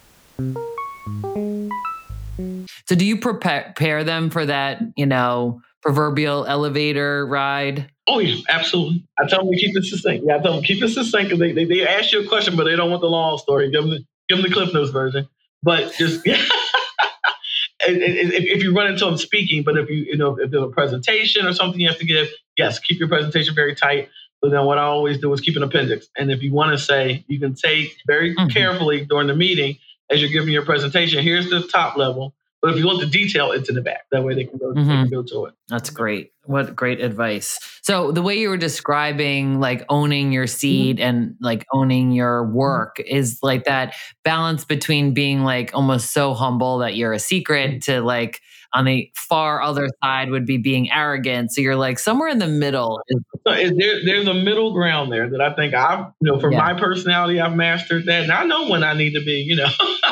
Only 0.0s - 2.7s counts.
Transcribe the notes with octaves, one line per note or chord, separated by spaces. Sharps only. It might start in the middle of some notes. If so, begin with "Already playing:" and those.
C3
A#4
C#6
G#2
G4
G#3
B5
E6
G#1
F#3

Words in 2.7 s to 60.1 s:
So do you prepare, prepare them for that, you know, proverbial elevator ride? Oh yeah, absolutely. I tell them to keep it succinct. Yeah, I tell them keep it succinct because they, they, they ask you a question, but they don't want the long story. Give them the, give them the Cliff Notes version. But just yeah. If, if you run into them speaking, but if you you know if there's a presentation or something you have to give, yes, keep your presentation very tight. But then what I always do is keep an appendix. And if you want to say, you can take very mm-hmm. carefully during the meeting as you're giving your presentation. Here's the top level. But if you want the detail, it's in the back. That way they can go, mm-hmm. they can go to it. That's great. What great advice. So the way you were describing like owning your seed mm-hmm. and like owning your mm-hmm. work mm-hmm. is like that balance between being like almost so humble that you're a secret mm-hmm. to like on the far other side would be being arrogant. So you're like somewhere in the middle. So there, there's a middle ground there that I think I've, you know, for yeah. my personality, I've mastered that. And I know when I need to be, you know,